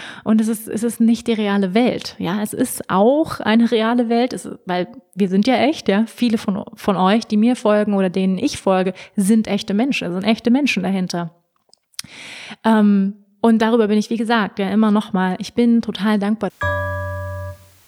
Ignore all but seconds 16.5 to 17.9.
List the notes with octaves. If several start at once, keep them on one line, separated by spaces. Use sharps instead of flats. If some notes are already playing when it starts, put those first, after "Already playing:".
F#2 D5 B5 D6 G#6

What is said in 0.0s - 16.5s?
Und es ist es ist nicht die reale Welt, ja, es ist auch eine reale Welt, es weil wir sind ja echt, ja, viele von von euch, die mir folgen oder denen ich folge, sind echte Menschen, sind echte Menschen dahinter. Ähm, und darüber bin ich, wie gesagt, ja immer noch mal, ich bin total dankbar